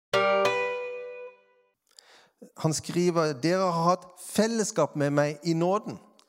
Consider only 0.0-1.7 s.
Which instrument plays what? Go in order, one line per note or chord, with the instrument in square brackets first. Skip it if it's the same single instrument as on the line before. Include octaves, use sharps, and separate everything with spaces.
[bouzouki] G3 A#4
B4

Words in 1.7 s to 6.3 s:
Han skriver dere har hatt fellesskap med meg i nåden.